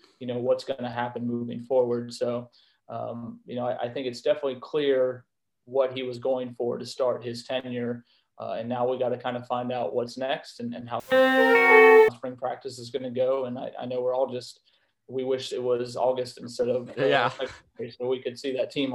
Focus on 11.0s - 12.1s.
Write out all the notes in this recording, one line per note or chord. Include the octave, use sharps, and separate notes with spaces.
C4 C5
A#4
F#4
A4